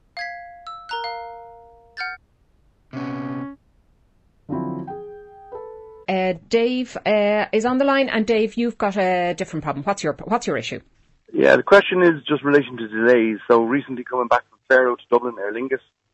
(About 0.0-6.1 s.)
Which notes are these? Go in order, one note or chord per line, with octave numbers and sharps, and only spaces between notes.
F5 G#6 B6
E6
A#4 A#5 F#6
F5
F#5 F6 G6 A6
C3 B3 C#4
D3 F3 F#3 C4 E4
G#4 G5
A4 B4